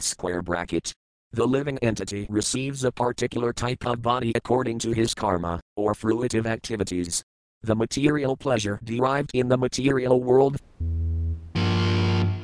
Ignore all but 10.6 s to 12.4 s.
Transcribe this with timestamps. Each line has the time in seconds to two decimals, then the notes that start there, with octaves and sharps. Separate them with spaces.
10.80 E2
11.55 G2 F3 A#3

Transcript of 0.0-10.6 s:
square bracket. The living entity receives a particular type of body according to his karma, or fruitive activities. The material pleasure derived in the material world